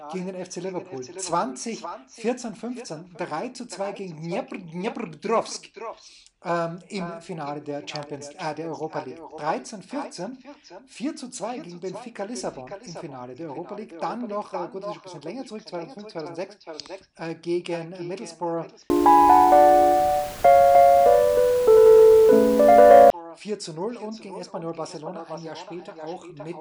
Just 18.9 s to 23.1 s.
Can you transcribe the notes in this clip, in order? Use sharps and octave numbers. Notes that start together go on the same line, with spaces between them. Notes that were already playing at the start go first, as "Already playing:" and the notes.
Already playing: D4 F4 G#4
G#5 B5
F#5 A5
D5 F#5
C#5 F5
C#5 F5
B4 D5
B4
A4
B4
A4
A4
A3 C#4 G#4 B4
D5
F5
B4 D5
C#5 F5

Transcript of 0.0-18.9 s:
gegen den FC Liverpool. 20, 14, 15, 3 zu 2 gegen Dnipropetrovsk ähm, im Finale der Champions, äh, der Europa League. 13, 14, 4 zu 2 gegen Benfica Lissabon im Finale der Europa League. Dann noch, äh, gut, das ist ein bisschen länger zurück, 2005, 2006, äh, gegen Middlesbrough